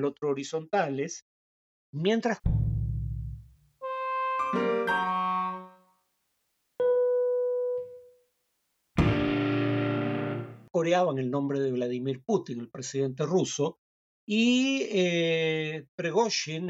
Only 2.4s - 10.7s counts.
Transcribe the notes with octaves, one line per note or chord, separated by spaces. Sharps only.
B1 A2 D3 E3
C5
D6
G3 A#3
F#3 A#5 G6
B4
D2 A#2 G3 D4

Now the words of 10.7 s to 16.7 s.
coreaban el nombre de Vladimir Putin, el presidente ruso, y eh, Pregoshin,